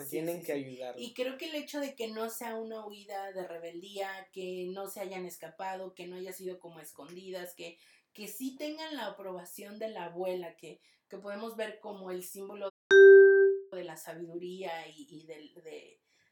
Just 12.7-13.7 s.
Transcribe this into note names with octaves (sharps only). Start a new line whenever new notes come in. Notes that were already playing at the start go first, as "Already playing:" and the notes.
G4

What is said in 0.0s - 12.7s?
Sí, Tienen sí, que ayudar. Y creo que el hecho de que no sea una huida de rebeldía, que no se hayan escapado, que no haya sido como escondidas, que, que sí tengan la aprobación de la abuela, que, que podemos ver como el símbolo